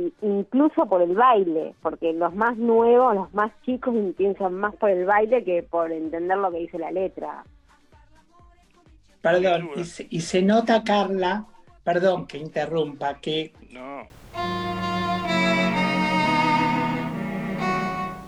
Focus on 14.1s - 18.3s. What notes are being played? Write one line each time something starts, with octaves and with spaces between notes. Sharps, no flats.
G#2 D#3 F#3 F4
F4
C#3 F#3 A#3 E4
D#4
C3 E3 G#3 B3
C#3 E3 G3 A#3
F#4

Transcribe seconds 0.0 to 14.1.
incluso por el baile. Porque los más nuevos, los más chicos empiezan más por el baile que por entender lo que dice la letra. Perdón, y se, y se nota, Carla, perdón que interrumpa, que No.